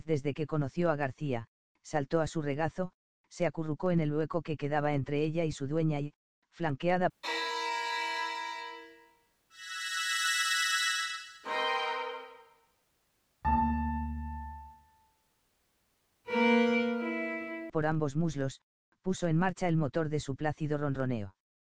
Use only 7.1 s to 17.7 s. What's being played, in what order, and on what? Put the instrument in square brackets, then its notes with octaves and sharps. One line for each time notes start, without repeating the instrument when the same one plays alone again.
[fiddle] E4 A#4
[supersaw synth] E6 F#6 G#6 A#6 B6
[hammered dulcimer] C4 B4 [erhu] A#4 [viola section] D#5 G5 C6
[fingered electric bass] D2 A3 A#3 [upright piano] A5
[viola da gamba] A#3 A#4 B4
E4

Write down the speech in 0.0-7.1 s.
desde que conoció a García, saltó a su regazo, se acurrucó en el hueco que quedaba entre ella y su dueña y, flanqueada